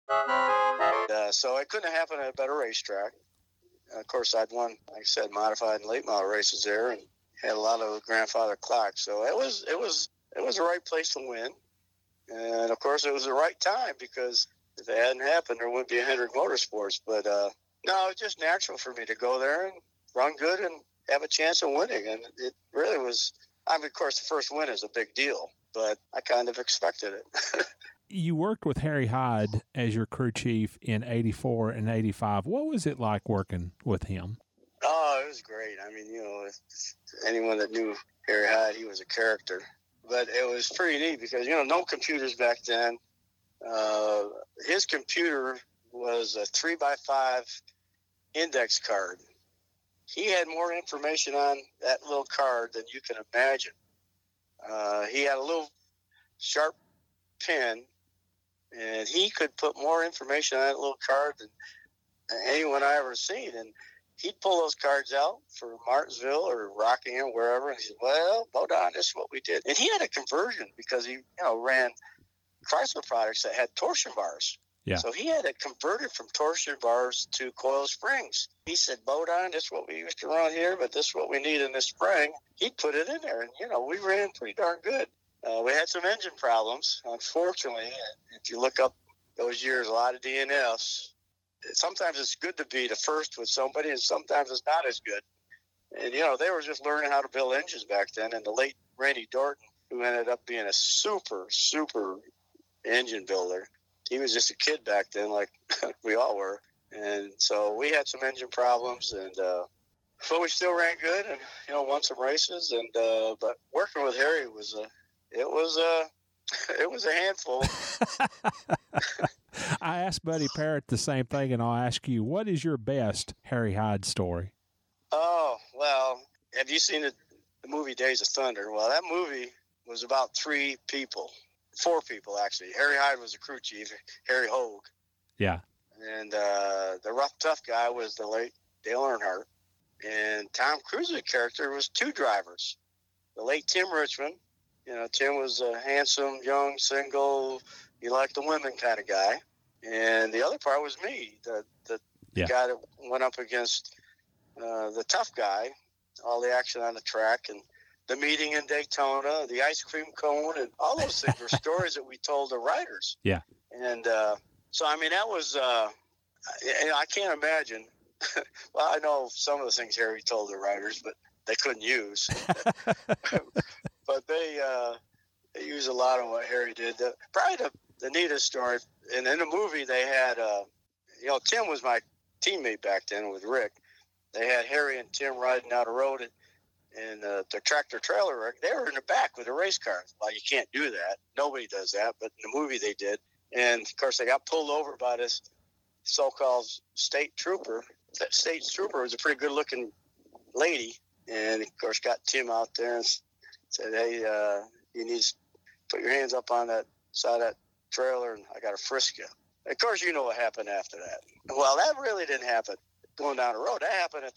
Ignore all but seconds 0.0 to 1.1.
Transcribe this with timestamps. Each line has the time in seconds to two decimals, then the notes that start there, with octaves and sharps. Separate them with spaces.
0.10 G#4 C#5 E5 F#6
0.28 C4 C#5 B5 F6 F#6
0.48 G#4 C5 G#5
0.80 F4 G#4 C5 D#5 E5 A#5
0.91 A4 C#5 C6 D6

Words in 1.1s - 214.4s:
uh, so it couldn't have happened at a better racetrack. And of course, I'd won, like I said, modified and late model races there, and had a lot of grandfather clocks. So it was it was it was the right place to win, and of course, it was the right time because if it hadn't happened, there wouldn't be a Hendrick Motorsports. But uh, no, it's just natural for me to go there and run good and have a chance of winning, and it really was. I mean, of course, the first win is a big deal, but I kind of expected it. you worked with Harry Hyde as your crew chief in 84 and 85. What was it like working with him? Oh, it was great. I mean, you know, anyone that knew Harry Hyde, he was a character. But it was pretty neat because, you know, no computers back then. Uh, his computer was a three by five index card. He had more information on that little card than you can imagine. Uh, he had a little sharp pen and he could put more information on that little card than anyone I ever seen. And he'd pull those cards out for Martinsville or Rockingham, wherever, and he said, "Well, Bodine, this is what we did." And he had a conversion because he, you know, ran Chrysler products that had torsion bars. Yeah. So he had it converted from torsion bars to coil springs. He said, Bodine, this is what we used to run here, but this is what we need in this spring. He'd put it in there, and, you know, we ran pretty darn good. Uh, we had some engine problems, unfortunately. If you look up those years, a lot of DNFs. Sometimes it's good to be the first with somebody, and sometimes it's not as good. And you know, they were just learning how to build engines back then. And the late Randy Dorton, who ended up being a super, super engine builder, he was just a kid back then, like we all were. And so we had some engine problems, and uh, but we still ran good, and you know, won some races. And uh, but working with Harry was a it was a it was a handful. I asked Buddy Parrott the same thing, and I'll ask you, what is your best Harry Hyde story? Oh well, have you seen the, the movie Days of Thunder? Well, that movie was about three people, four people actually. Harry Hyde was the crew chief, Harry Hogge. Yeah. and uh, the rough tough guy was the late Dale Earnhardt, and Tom Cruise's character was two drivers. The late Tim Richmond, you know, Tim was a handsome, young, single, you like the women kind of guy, and the other part was me, the the, Yeah. guy that went up against uh, the tough guy, all the action on the track, and the meeting in Daytona, the ice cream cone, and all those things were stories that we told the writers. Yeah. And uh, so, I mean, that was, uh, I, I can't imagine. well, I know some of the things Harry told the writers, but they couldn't use. but they, uh, they use a lot of what Harry did. The, probably the, the neatest story, and in the movie, they had, uh, you know, Tim was my teammate back then with Rick. They had Harry and Tim riding down the road, and, and uh, the tractor trailer. They were in the back with the race cars. Well, you can't do that. Nobody does that, but in the movie they did. And of course, they got pulled over by this so-called state trooper. That state trooper was a pretty good-looking lady, and of course, got Tim out there and said, "Hey, uh, you need to put your hands up on that side of that trailer, and I got to frisk you." Of course, you know what happened after that. Well, that really didn't happen going down the road. That happened at